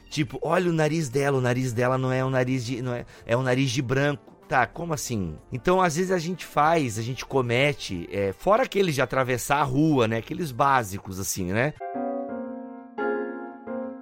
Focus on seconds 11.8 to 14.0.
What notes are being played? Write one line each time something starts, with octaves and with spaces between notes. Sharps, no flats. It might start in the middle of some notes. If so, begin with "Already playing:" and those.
Already playing: G4 C5 F5
B3 C#4
A#3 C4
A#3 C4 C#4 F4 G#4
A#3 C4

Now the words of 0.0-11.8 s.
Tipo, olha o nariz dela, o nariz dela não é o nariz de. não é, é o nariz de branco. Tá, como assim? Então, às vezes a gente faz, a gente comete, é, fora aqueles de atravessar a rua, né? Aqueles básicos, assim, né?